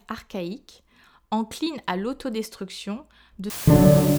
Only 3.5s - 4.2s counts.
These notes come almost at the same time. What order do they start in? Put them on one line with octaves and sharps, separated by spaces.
D3 D4 F#3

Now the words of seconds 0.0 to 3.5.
archaïques, enclines à l'autodestruction, de